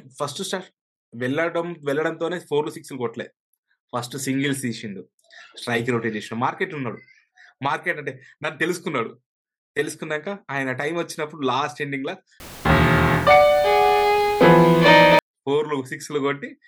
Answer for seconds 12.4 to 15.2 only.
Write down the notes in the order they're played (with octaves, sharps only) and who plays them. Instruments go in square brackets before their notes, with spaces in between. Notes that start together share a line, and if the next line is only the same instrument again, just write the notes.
[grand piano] E1 D#2
D5 F#5 C#7
[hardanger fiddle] G#4
[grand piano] E3 F3 B3
[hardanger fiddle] D#4 D5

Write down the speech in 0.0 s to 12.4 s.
ఫస్ట్ స్టార్ట్ వెళ్ళడం వెళ్ళడంతోనే 4లు, 6లు కొట్టలే. ఫస్ట్ సింగిల్స్ తీసిండు. స్ట్రైక్ రొటేట్ చేసిండు. మార్కెట్‌లో ఉన్నాడు. మార్కెట్ అంటే దాన్ని తెలుసుకున్నాడు. తెలుసుకున్నాక ఆయన టైం వచ్చినప్పుడు లాస్ట్ ఎండింగ్‌ల